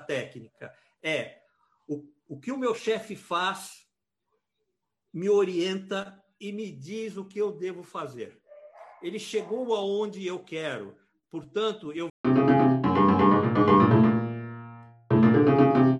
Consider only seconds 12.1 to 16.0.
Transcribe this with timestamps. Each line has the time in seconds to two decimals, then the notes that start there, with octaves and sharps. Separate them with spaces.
12.25 C3
12.36 C#3
12.48 C#3
12.59 C3
12.84 F#2
12.95 G2
13.08 F#2
13.19 G2
13.31 G#2
13.43 A#2
13.55 G#2
13.68 G2
13.80 A#2
13.91 A2
14.04 A#2
15.10 A2
15.23 A#2
15.34 D3
15.47 C#3
15.58 C#3
15.75 C3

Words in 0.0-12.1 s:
técnica? É o, o que o meu chefe faz me orienta e me diz o que eu devo fazer. Ele chegou aonde eu quero, portanto, eu